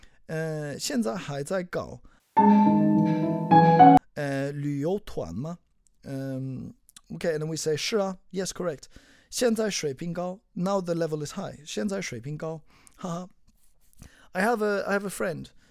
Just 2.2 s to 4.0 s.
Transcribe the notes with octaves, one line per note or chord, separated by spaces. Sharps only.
G#3 A5
D#3
E3
E4
E3 G#5
C#4 F#5